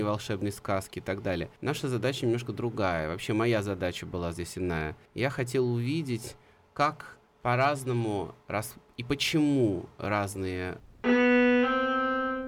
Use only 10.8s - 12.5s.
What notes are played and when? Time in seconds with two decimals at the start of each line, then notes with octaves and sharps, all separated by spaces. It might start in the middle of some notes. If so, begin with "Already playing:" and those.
11.04 B3
11.63 C4